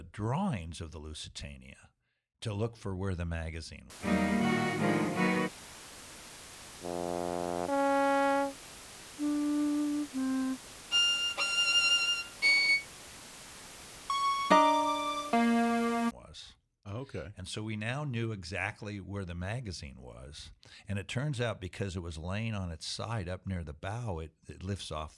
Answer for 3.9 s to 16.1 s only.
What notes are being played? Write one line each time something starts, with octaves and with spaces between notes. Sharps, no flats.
E2 F#3 G3 A#3 D#4
A#2 D#3 F#4
A2 D3 D#3 F3 G#3
D#3 F#3 A#3 F#4 A#4 B4
F2
C#4
D4
C4
F6
F6
C#7
C#6
D4 D#5 A#5 D6
A#3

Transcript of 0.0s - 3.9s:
drawings of the Lusitania to look for where the magazine